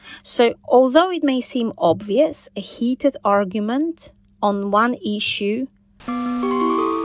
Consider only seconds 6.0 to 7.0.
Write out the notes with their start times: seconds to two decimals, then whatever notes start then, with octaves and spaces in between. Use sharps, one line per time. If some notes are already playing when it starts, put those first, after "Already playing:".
6.08 B3 D6
6.26 B3
6.43 G4 C#6
6.51 C6
6.60 E4 C#6
6.70 D6
6.78 A4 D#6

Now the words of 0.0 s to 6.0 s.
So although it may seem obvious, a heated argument on one issue